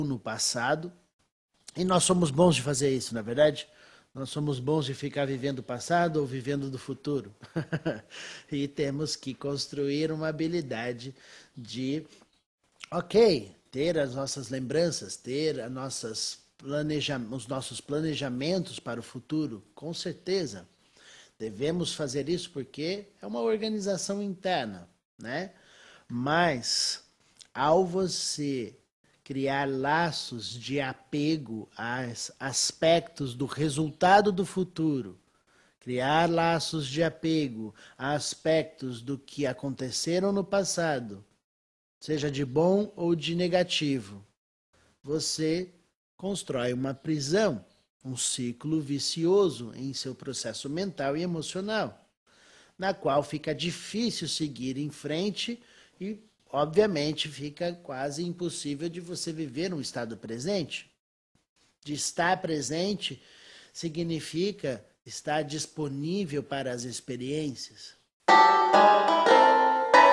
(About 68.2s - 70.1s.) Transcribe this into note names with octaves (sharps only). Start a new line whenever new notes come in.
F#4 G4 A4
G3 G#3 G#5
E4
C4 A4 A#4
C#4 E4 B4 A5 A#5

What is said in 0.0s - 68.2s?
no passado. E nós somos bons de fazer isso, na é verdade? Nós somos bons de ficar vivendo o passado ou vivendo do futuro. e temos que construir uma habilidade de, ok, ter as nossas lembranças, ter as nossas planeja os nossos planejamentos para o futuro, com certeza. Devemos fazer isso porque é uma organização interna, né? Mas ao você criar laços de apego a aspectos do resultado do futuro, criar laços de apego a aspectos do que aconteceram no passado, seja de bom ou de negativo, você constrói uma prisão, um ciclo vicioso em seu processo mental e emocional, na qual fica difícil seguir em frente e obviamente fica quase impossível de você viver um estado presente. De estar presente significa estar disponível para as experiências.